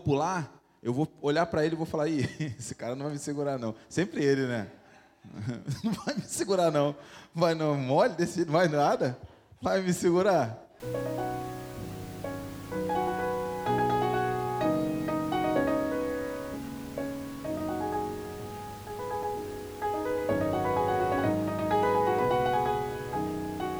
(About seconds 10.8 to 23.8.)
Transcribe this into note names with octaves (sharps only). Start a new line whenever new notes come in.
B1 B2 B3 D#4 B4
C#4 C#5
D#4 D#5
F#4 F#5
G#1 F#2 D#3
C#4 C#5
F#2 D#3 F#3 D#4 B4
G#5
F#4 F#5
F#4 F#5
B4 B5
B1 B2 F#3 B3 D#4 G#4 G#5
G#4 G#5
G#4 G#5
F#4 F#5
F#4 F#5
F#1 F#2 D#3 B3 D#4 D#5
D#4 D#5
F#4 F#5
D#4 D#5
C#2 C#3 B3 C#4 C#5
D#4 D#5
B4
D#2 C#3 G#3
C#4 C#5
F#1 F#2 D#3 F#3 B3 D#4 D#5
D#4 D#5
F#4 F#5
G#4 G#5
G#4 G#5
G#2 F#3 B3
G#4 G#5
B4 B5
G#4 G#5
G#4 G#5
F#2 F#3 B3 D#4
G#4 G#5
D#4 D#5
B4
B4
G#1 F#2 D#3 G#3 C#4 D#4 C#5
D#4 D#5
F#4 F#5
B4 B5
G#4 G#5
F#4 F#5
F#4 F#5
C#4 C#5
F#5
G#2 D#3 F#3 D#4 D#5
D#4 D#5
D#4 D#5
G#4 G#5
B4 B5
G#4 G#5
F#4 F#5
C#2 B2 B3 B4 B5
F#4 F#5
F#5
G#4 G#5
G#4 G#5
F#2 D#3 B3 D#4 G#4 G#5
F#4 F#5